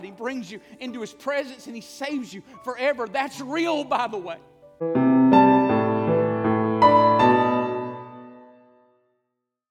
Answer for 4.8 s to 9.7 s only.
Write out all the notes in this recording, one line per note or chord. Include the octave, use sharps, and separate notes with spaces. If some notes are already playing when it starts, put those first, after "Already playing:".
Already playing: E3
C3
G3 A5
A2
E3
A2
D4 B5
B2 A5